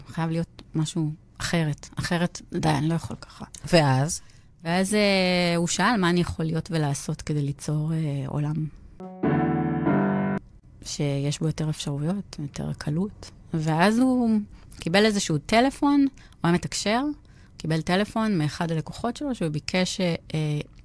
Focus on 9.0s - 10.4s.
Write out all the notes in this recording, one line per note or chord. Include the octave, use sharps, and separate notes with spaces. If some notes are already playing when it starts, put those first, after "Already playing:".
Already playing: F#3
E2 D3 F#3 A3 E4
G1 G2 D3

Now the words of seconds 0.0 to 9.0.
חייב להיות משהו אחרת. אחרת, די, אני לא יכול ככה. ואז? ואז אה, הוא שאל מה אני יכול להיות ולעשות כדי ליצור אה, עולם